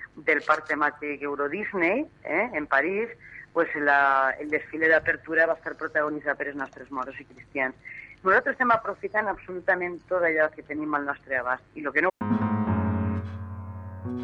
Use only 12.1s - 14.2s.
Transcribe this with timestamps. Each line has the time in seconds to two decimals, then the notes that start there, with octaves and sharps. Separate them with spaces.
12.21 G#2
12.30 A2
12.42 G#2
12.67 F#2
14.05 B2